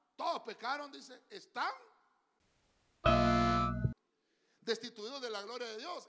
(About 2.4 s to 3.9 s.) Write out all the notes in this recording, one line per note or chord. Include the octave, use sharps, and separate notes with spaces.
B1 A#3 F4 D#5 E5 D6 E6 F#6